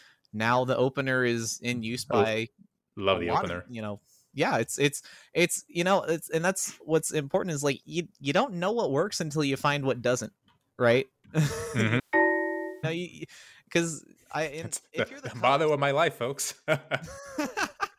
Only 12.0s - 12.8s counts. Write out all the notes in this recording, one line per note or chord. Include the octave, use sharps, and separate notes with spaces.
E4 F#4 D5 A5 A#6 C#7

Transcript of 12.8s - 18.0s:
know, you because I and if you're the the motto of my life, folks.